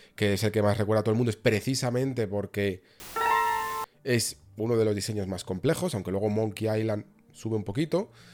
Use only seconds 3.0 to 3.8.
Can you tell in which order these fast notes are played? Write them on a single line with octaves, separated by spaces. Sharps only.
A4 A#5 A5 C6